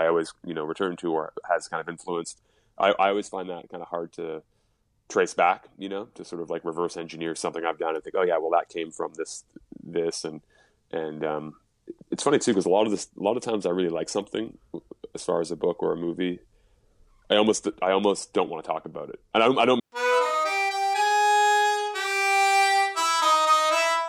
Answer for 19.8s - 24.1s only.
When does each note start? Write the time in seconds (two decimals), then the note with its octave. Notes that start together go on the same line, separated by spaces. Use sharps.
19.95 B3 B4
20.11 E5
20.20 D#4 D#5
20.45 G4 G5
20.70 G4 G5
20.95 G#4 G#5
21.95 G4 G5
22.96 E4 E5
23.21 D#4 D#5
23.46 D#4 D#5
23.71 E4 E5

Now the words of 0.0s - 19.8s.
I always, you know, return to or has kind of influenced. I, I always find that kind of hard to, trace back, you know, to sort of like reverse engineer something I've done and think, oh yeah, well that came from this, this, and and um, it's funny too because a lot of this, a lot of times I really like something as far as a book or a movie. I almost, I almost don't want to talk about it, and I don't, I don't